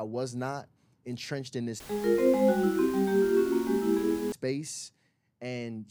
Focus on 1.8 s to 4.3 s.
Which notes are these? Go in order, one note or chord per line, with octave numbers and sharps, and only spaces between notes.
G#3 G#4
F4 A#4
C4 C5
G#3 C5
G3 F#4
E4
C4 G4
G3
A#3 G4
F4
C#4 F#4
A#3
G#3 G4
E4
B3 G#4
G#3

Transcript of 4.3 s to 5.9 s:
space and